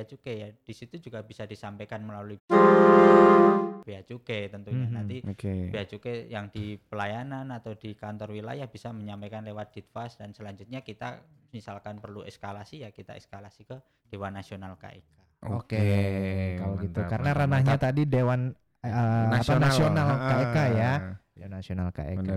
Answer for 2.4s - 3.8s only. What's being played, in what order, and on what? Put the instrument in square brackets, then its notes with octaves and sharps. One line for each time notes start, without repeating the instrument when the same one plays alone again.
[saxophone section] F3 G3 G#3 F4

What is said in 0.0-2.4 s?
cukai ya. Di situ juga bisa disampaikan melalui